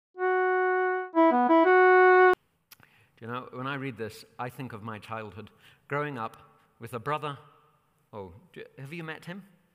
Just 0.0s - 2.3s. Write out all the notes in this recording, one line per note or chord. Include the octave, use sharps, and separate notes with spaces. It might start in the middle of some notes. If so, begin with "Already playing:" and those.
F#4
E4
B3
E4
F#4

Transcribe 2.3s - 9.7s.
Do you know, when I read this, I think of my childhood growing up with a brother. Oh, have you met him?